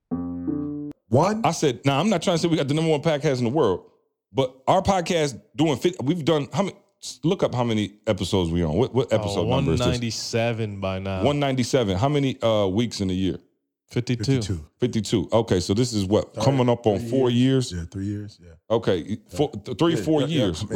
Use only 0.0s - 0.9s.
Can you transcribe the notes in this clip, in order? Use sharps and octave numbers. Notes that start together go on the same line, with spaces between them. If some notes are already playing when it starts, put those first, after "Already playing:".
F2
D3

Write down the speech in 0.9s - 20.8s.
One, I said, now I'm not trying to say we got the number one podcast in the world, but our podcast doing fit, we've done how many look up how many episodes we on. What what episode Oh, number is this? 197 by now. 197. How many uh weeks in a year? 52. 52. 52. Okay, so this is what coming up on four years. Yeah, three years. Yeah. Okay, four, three, Yeah, four yeah, years, yeah.